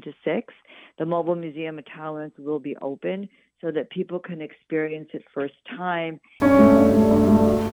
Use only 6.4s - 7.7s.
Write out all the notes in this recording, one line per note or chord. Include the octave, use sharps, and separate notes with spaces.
G2 C#4
A3
G2
A3
G2
A3
F#4